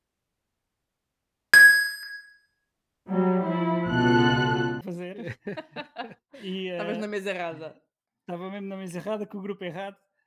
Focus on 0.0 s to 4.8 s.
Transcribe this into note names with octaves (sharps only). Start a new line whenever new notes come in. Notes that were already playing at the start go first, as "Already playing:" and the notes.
G#6
F#3 G3
F3 E4
C#2 B2 F4 A4 F#6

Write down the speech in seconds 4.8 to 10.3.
fazer. Estavas uh, na mesa errada. Estava mesmo na mesa errada, com o grupo errado,